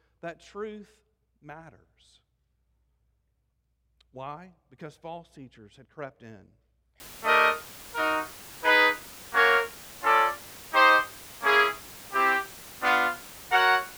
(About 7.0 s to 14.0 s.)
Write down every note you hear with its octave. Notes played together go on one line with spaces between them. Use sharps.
A3 D4 G4 A#4 D#5
D#4 F#4 A#4
D#4 G#4 B4
A#3 C#4 F#4 A#4 C#5
C#4 F4 A4 D5
D#4 G4 C5 D#5
A#3 C#4 E4 G#4
C4 E4 G4
B3 D4 F4
F#4 A#4 C#5 F#5